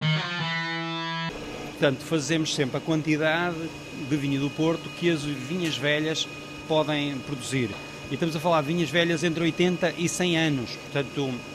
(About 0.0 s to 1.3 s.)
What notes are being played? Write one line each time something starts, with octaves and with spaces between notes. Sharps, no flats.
D#3
F#3
F3
E3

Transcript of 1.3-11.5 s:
portanto, fazemos sempre a quantidade de vinho do Porto que as vinhas velhas podem produzir. E estamos a falar de vinhas velhas entre 80 e 100 anos, portanto,